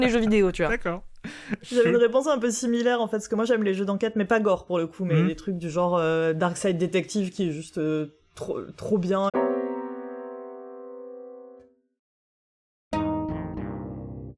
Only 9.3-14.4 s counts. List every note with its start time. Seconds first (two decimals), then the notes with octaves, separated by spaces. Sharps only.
9.34 B3 C4 G4 C#5 E5 A#5
12.93 E2 G#2 D#4
13.28 A1 F2 D#3
13.57 C2 G2 A#2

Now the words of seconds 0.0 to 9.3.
les jeux vidéo, tu vois. D'accord. J'avais une réponse un peu similaire en fait, parce que moi j'aime les jeux d'enquête, mais pas gore pour le coup, mais Mhm. des trucs du genre euh, Dark Side Detective qui est juste euh, trop, trop bien